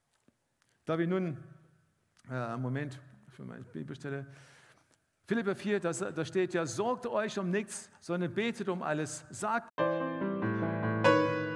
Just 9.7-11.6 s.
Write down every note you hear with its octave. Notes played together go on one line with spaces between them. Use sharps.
E3 C5 D5
C4
G3
A2
E3
A2
D#3 B4 C#5
D#3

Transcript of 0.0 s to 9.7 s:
Da wir nun, äh, Moment, für meine Bibelstelle, Philipper 4, da steht ja, sorgt euch um nichts, sondern betet um alles. Sagt